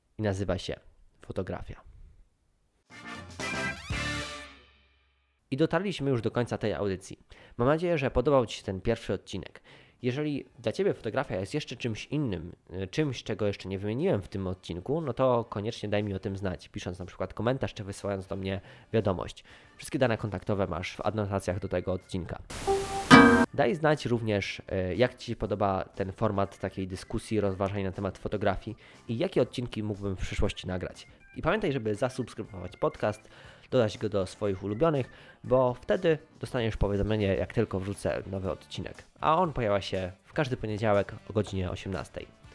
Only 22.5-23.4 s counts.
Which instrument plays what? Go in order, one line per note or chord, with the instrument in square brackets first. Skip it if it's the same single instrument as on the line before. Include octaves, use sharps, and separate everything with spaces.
[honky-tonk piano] G4
[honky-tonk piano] F#2 A#3 G6 [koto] B3 C#4 E4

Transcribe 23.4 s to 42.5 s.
Daj znać również, y, jak Ci się podoba ten format takiej dyskusji, rozważań na temat fotografii i jakie odcinki mógłbym w przyszłości nagrać. I pamiętaj, żeby zasubskrybować podcast, dodać go do swoich ulubionych, bo wtedy dostaniesz powiadomienie, jak tylko wrzucę nowy odcinek. A on pojawia się każdy poniedziałek o godzinie 18.